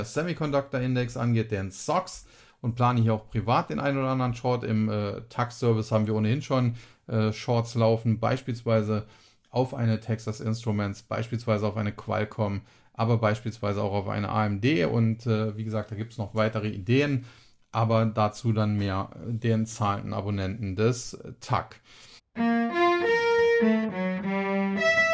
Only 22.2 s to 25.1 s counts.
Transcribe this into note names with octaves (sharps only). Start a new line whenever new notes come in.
A#3
F4
A#4
A3
F#3
G3
E5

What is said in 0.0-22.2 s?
Semiconductor Index angeht, den SOX und plane hier auch privat den einen oder anderen Short. Im äh, Tax-Service haben wir ohnehin schon äh, Shorts laufen, beispielsweise auf eine Texas Instruments, beispielsweise auf eine Qualcomm, aber beispielsweise auch auf eine AMD und äh, wie gesagt, da gibt es noch weitere Ideen, aber dazu dann mehr den zahlenden Abonnenten des TAC.